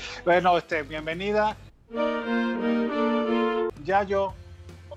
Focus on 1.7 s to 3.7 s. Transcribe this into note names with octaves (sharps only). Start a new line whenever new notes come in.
A#3 D#4 A#4 D5
A#3 F4 C5
G3 A#3 D#4 A#4
A#3 D4 A4 D5
A#3 F4 A4